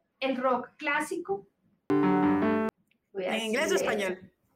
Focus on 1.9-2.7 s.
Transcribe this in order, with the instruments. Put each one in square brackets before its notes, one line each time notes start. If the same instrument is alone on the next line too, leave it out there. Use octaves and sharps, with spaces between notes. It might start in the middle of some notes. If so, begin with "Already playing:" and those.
Already playing: [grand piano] D3 [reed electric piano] G4
[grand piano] F#3
G2
A3